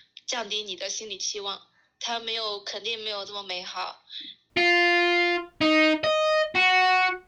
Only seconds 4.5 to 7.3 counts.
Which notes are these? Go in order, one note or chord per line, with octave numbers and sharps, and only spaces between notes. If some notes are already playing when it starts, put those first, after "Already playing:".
F4
D#4
D#5
F#4